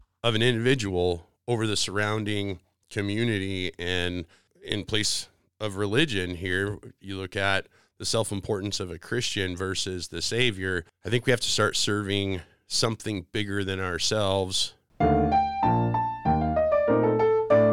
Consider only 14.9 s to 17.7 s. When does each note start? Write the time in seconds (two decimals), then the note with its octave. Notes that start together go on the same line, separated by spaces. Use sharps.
15.00 D#2 D3 A3 F5
15.32 G5
15.63 A#1 A#2 F3 A#3 A5
15.94 A5
16.25 D#2 D#3 A#3 G5
16.41 F5
16.56 D#5
16.72 D5
16.88 A#2 A3 C4 D#4 A#4
17.03 A4
17.19 A4
17.50 A2 A3 D4 D5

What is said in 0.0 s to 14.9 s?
of an individual over the surrounding community and in place of religion here you look at the self importance of a Christian versus the Savior, I think we have to start serving something bigger than ourselves.